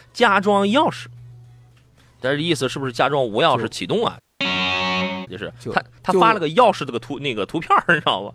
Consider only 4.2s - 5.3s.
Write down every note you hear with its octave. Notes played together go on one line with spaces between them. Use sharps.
F#3 C#4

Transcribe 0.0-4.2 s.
加装钥匙，但是意思是不是加装无钥匙启动啊？